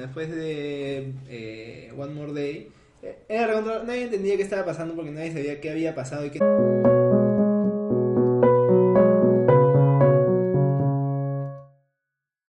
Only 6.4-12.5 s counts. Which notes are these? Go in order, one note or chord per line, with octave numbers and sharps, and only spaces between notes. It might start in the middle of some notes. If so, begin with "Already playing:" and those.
Already playing: G#3 C#5
B2
B2 C#5
G#3
G#3
G#3
B2
B2
B2 B4
F#3
G#3 C#5
B2
C#3 B4
C#3
B2 C#5
F#3
C#3
C#3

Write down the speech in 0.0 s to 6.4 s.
después de eh, One More Day, eh, era nadie entendía qué estaba pasando porque nadie sabía qué había pasado y qué